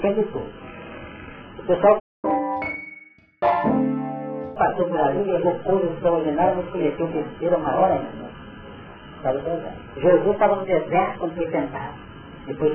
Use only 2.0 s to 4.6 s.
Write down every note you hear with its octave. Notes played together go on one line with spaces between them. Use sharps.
D4 C5 D5 G5 B5
C#7
D5 F5 G#5 A5 B5 C6
D3 A3 C4